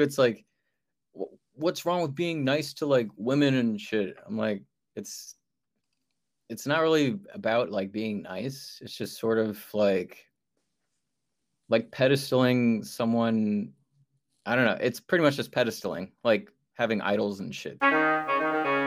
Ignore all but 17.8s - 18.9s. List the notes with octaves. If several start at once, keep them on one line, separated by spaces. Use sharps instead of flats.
C#4
D#3 D#4
C#3 C#4
D#3 D#4
D#3 D#4
C#3 C#4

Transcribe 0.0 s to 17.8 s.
It's like, what's wrong with being nice to like women and shit? I'm like, it's it's not really about like being nice. It's just sort of like like pedestaling someone. I don't know. It's pretty much just pedestaling, like having idols and shit.